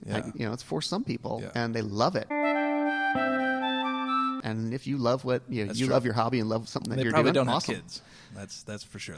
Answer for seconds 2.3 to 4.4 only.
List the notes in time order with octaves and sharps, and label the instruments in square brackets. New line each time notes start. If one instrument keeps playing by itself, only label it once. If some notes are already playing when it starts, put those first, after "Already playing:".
Already playing: [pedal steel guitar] D4
[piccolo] E5
G5
G5
[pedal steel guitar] C4 [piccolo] E5
[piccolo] G5
A5
D6
E6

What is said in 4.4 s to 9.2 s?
And if you love what you know, That's you true. love your hobby and love something that they you're probably doing, don't awesome. have kids. That's that's for sure.